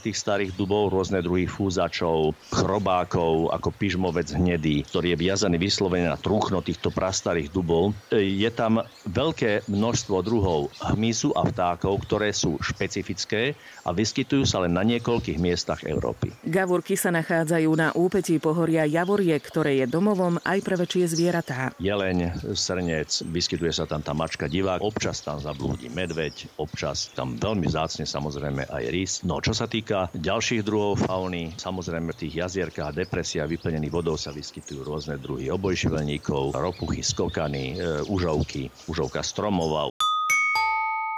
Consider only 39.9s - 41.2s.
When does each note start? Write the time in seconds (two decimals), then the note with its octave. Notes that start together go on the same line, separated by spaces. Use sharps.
40.00 D#6
40.30 C#7
40.55 A5